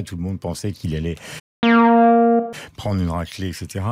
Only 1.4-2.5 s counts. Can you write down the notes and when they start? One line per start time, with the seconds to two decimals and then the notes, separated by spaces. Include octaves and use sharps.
1.63 A#3